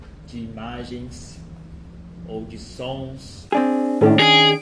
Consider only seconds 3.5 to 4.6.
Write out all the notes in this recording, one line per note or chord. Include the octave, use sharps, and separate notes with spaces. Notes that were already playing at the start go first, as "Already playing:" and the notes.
C4 D4 G#4
A2 D#3 C#4 D4
G#4 D7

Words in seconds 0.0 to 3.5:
de imagens ou de sons.